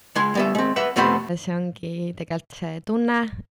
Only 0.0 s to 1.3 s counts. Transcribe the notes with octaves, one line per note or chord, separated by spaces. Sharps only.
C#2 G#3 G#5 C6
G3 B3 E5
G#3 C4
B4 E5 F#5
F2 C3 A3 B3 C5 B5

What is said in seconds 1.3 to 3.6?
see ongi tegelikult see tunne,